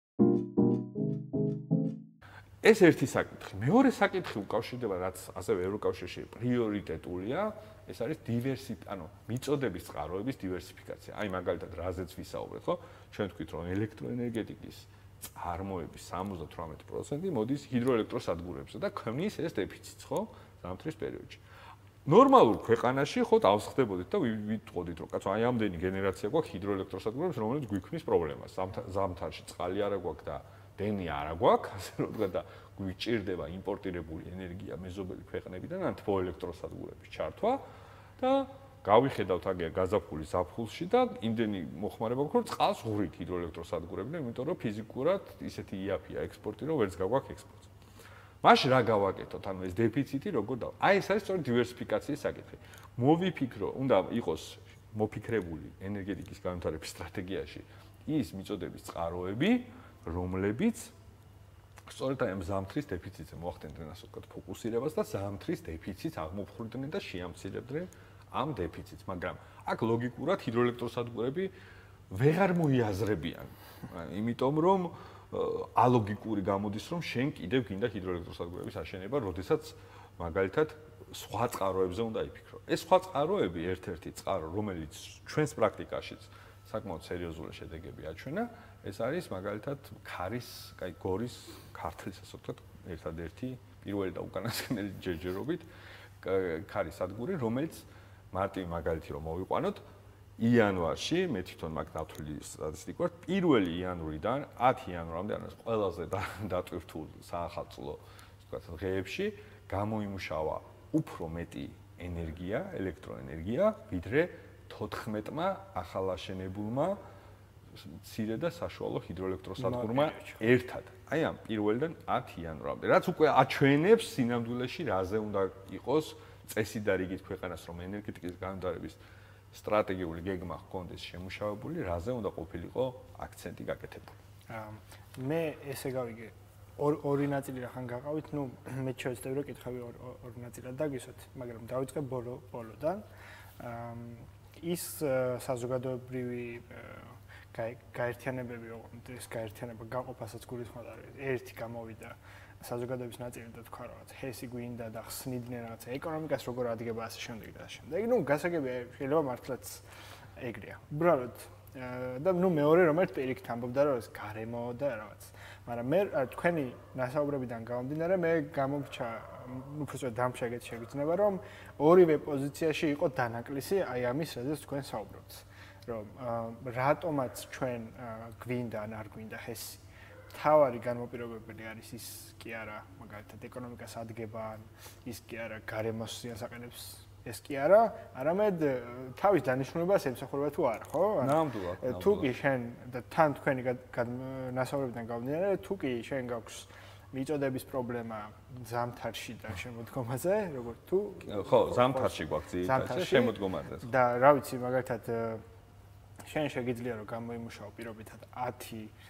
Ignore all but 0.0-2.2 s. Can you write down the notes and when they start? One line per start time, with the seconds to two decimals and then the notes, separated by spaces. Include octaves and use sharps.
0.19 B2 G3 A#3 D4 F4
0.57 B2 G3 A#3 D4 F4
0.95 C3 D#3 G#3
1.33 C3 D#3 G#3
1.70 C#3 E3 A3 C4